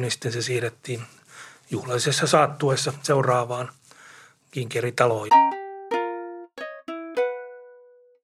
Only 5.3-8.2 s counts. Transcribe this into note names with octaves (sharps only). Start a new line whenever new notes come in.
C#4 D#5 G5 A#5
G4
F4 A#4
C#5 D#5
E4
B4 F#5